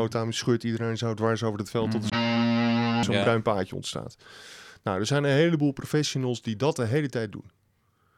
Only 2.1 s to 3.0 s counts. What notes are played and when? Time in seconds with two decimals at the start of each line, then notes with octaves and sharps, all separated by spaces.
2.12 A#2